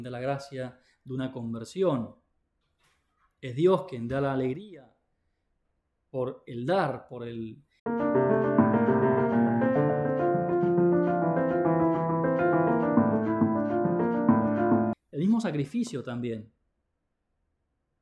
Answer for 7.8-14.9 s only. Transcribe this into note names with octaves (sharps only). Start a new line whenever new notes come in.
A#3
D4
C3
A3
D4
A2
A#3
C3
C3
A#3
A#2
A#2
C4
D3
D3
C4
F4
F3
F4
F3
F3
D4
F4
E3
C4
F4
E3
E4
E3
E3
C4
F4
E3
A#3
D4
A2
A3
E4
A2
D4
F4
F3
A#3
D4
A2
D4
F4
A2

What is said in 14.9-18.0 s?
mismo sacrificio también.